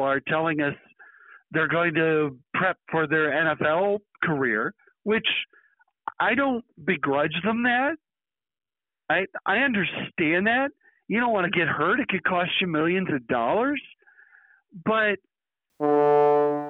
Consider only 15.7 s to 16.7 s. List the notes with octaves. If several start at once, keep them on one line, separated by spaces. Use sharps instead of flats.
D3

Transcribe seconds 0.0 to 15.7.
are telling us they're going to prep for their NFL career, which I don't begrudge them that. I I understand that. You don't want to get hurt. It could cost you millions of dollars. But